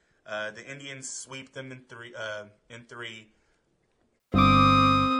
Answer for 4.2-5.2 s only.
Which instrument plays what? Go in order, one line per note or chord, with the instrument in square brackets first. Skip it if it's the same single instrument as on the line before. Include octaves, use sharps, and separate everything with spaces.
[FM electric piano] G1 D6 [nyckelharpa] C4 D#6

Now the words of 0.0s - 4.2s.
uh, the Indians sweep them in three. Uh, in three.